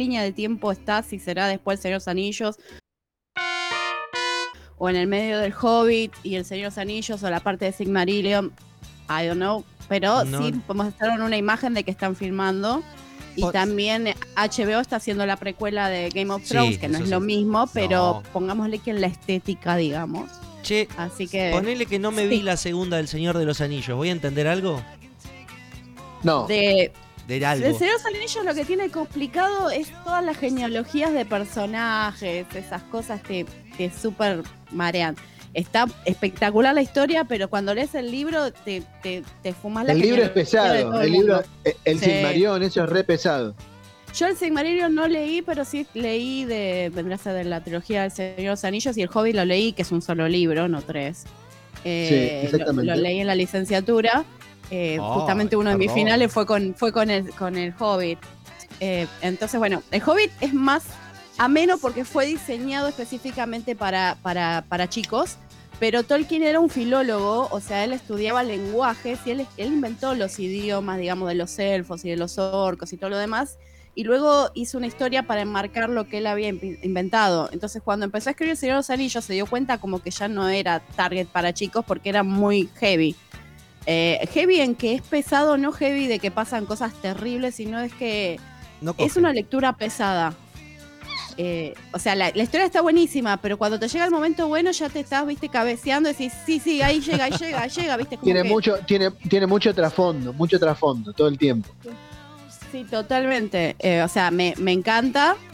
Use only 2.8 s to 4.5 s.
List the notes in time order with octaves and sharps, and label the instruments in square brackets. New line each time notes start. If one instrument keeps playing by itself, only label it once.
[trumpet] F4 [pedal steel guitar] F#5
[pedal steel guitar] A#4 D5 D#5
[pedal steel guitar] F4 [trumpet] B4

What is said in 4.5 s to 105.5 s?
o en el medio del Hobbit y El Señor Anillos o la parte de Sigmarillion. I don't know. Pero No. sí mostraron una imagen de que están filmando. Y Pues- también HBO está haciendo la precuela de Game of Sí, Thrones, que no es sí. lo mismo, pero No. pongámosle que en la estética, digamos. Che, Así que. ponele que no me sí. vi la segunda del Señor de los Anillos. ¿Voy a entender algo? No. De, De algo. El Señor de los Anillos lo que tiene complicado es todas las genealogías de personajes, esas cosas que, que súper marean. Está espectacular la historia, pero cuando lees el libro te, te, te fumas la El libro es pesado. El libro, eh, el Sí. Silmarillion, eso es re pesado. Yo el Sigmarillion no leí, pero sí leí de, vendrá a ser de la trilogía del Señor de los Anillos y el Hobbit lo leí, que es un solo libro, no tres. Eh, Sí, exactamente. Lo, lo leí en la licenciatura. Eh, justamente uno de mis finales fue con, fue con el, con el Hobbit. Eh, entonces, bueno, el Hobbit es más ameno porque fue diseñado específicamente para, para, para chicos. Pero Tolkien era un filólogo, o sea, él estudiaba lenguajes y él, él inventó los idiomas, digamos, de los elfos y de los orcos y todo lo demás. Y luego hizo una historia para enmarcar lo que él había inventado. Entonces, cuando empezó a escribir El Señor de los Anillos, se dio cuenta como que ya no era target para chicos porque era muy heavy. Eh, heavy en que es pesado, no heavy de que pasan cosas terribles, sino es que No es una lectura pesada. Eh, o sea, la, la historia está buenísima, pero cuando te llega el momento bueno ya te estás, viste, cabeceando y decís, sí, sí, ahí llega, ahí llega, ahí llega, viste. Como Tiene que- mucho, tiene, tiene mucho trasfondo, mucho trasfondo todo el tiempo. Sí, totalmente. Eh, o sea, me, me encanta,